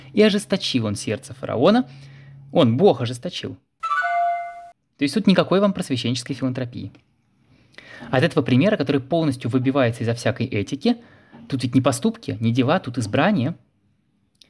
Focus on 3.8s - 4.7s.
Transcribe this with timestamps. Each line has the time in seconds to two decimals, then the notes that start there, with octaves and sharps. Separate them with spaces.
3.83 E6
3.90 D6
3.96 F#6
4.03 F5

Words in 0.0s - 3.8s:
И ожесточил он сердце фараона. Он, Бог, ожесточил.